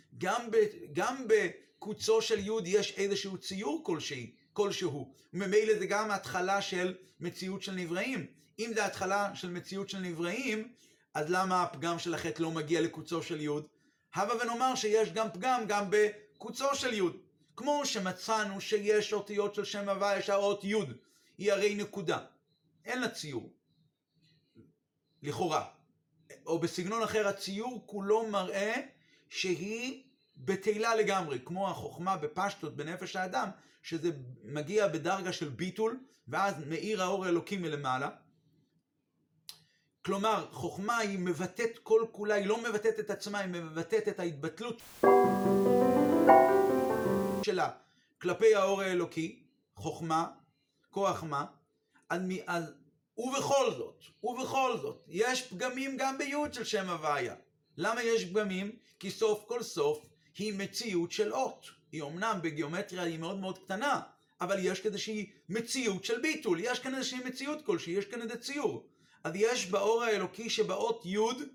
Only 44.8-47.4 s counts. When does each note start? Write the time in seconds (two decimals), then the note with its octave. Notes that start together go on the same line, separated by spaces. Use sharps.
45.03 B3 G4 D5 F#5 B5
45.24 G3
45.45 G3
45.66 B3
45.81 C4
45.96 D4
46.12 E4
46.27 F#4 C5 E5 G5 B5
46.48 G4
46.69 C4
46.90 A3
47.05 G3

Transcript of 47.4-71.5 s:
שלה כלפי האור האלוקי, חוכמה, כוח מה, אז, אז ובכל זאת, ובכל זאת, יש פגמים גם ביוד של שם הוויה. למה יש פגמים? כי סוף כל סוף היא מציאות של אות. היא אמנם בגיאומטריה היא מאוד מאוד קטנה, אבל יש כאן איזושהי מציאות של ביטול, יש כאן איזושהי מציאות כלשהי, יש כאן איזה ציור. אז יש באור האלוקי שבאות י'